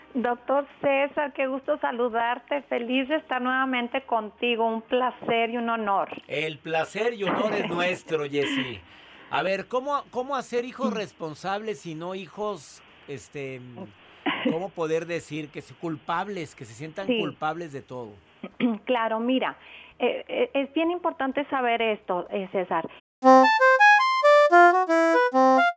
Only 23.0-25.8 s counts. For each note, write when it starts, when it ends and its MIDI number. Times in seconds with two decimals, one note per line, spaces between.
23.24 23.43 60
23.43 23.57 81
23.60 23.75 72
23.80 23.98 80
23.99 24.20 84
24.24 24.46 74
24.52 24.70 65
24.73 24.83 66
24.88 25.14 64
25.14 25.27 71
25.34 25.57 60
25.57 25.69 77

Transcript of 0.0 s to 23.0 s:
Doctor César, qué gusto saludarte. Feliz de estar nuevamente contigo. Un placer y un honor. El placer y honor es nuestro, Jessy. A ver, ¿cómo, cómo hacer hijos responsables y no hijos, este, cómo poder decir que se culpables, que se sientan culpables de todo? Claro, mira, eh, eh, es bien importante saber esto, eh, César.